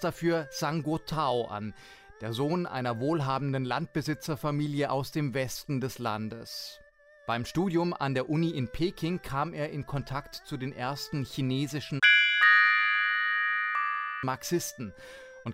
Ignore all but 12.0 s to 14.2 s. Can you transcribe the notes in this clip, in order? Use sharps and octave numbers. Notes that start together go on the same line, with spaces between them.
F#6 G#6 C7 D7 F#7
D#6 A6 A#6
D6